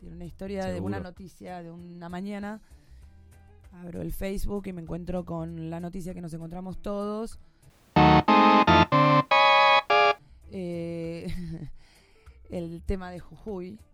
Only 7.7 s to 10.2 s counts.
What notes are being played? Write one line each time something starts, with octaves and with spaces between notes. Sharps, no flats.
D#2 D#3 F#3 A3
G#3 A3 C4 D#4
F2 E3 A3 D#4 A5 F6
D3 C4
C#5 D#5 G#5 B5
G#4 D5 F5